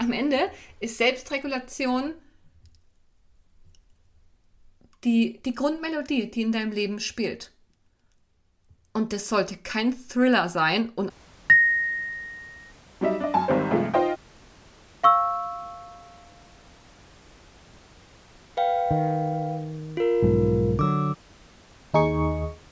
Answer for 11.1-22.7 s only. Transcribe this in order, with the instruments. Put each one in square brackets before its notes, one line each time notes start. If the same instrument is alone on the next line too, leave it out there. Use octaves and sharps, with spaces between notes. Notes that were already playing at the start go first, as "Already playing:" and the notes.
[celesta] A#6
[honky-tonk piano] F#3 G3 D#4 E5
D4 D#5
F#2 G#5 A5
G#1 D#3 G3 C4 C5
G2 C3 F3 G#3 A3
D#4 F4 C5 D#5 G5
[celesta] F5 C#6 E6
[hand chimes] B4 F5 G5
[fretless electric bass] D#3
[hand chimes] F4 A#4
[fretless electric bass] B1 G#2 F3
[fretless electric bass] D3 F3 F#3 [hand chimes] D6 E6
[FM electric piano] D#2 D#4 G#4 C#6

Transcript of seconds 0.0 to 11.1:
am Ende ist Selbstregulation die, die Grundmelodie, die in deinem Leben spielt. Und das sollte kein Thriller sein und